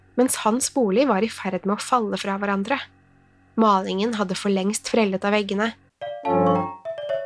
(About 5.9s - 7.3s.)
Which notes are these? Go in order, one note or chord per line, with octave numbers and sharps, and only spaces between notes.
D5 F5
G2 F3 C#4 F4 A4 F5 A5
C#6
G5 A#5
E5
D5
C#5 E5